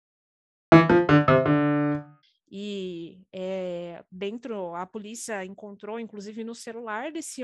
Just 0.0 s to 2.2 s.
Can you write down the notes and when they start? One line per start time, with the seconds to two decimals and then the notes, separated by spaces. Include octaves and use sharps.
0.72 E3
0.90 F3
1.09 D3
1.28 C3
1.46 D3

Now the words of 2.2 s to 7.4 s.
E é, dentro, a polícia encontrou, inclusive no celular desse